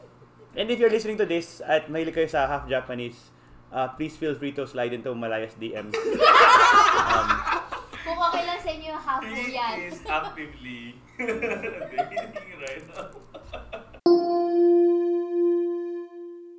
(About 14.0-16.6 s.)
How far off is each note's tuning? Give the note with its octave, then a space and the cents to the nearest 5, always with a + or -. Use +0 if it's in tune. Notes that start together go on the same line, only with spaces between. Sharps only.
F4 -15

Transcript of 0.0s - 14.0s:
And if you're listening to this at mahilig kayo sa half Japanese uh, please feel free to slide into Malaya's DMs. um, Kung okay lang sa inyo, half po He yan. is actively dating right now.